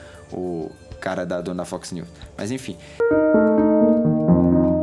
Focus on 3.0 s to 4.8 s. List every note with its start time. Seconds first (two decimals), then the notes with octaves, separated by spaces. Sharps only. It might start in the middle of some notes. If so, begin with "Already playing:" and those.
Already playing: A#4
3.11 D#4
3.34 A3
3.58 D#4
3.81 A#3
4.05 D#3
4.28 F2
4.52 D#4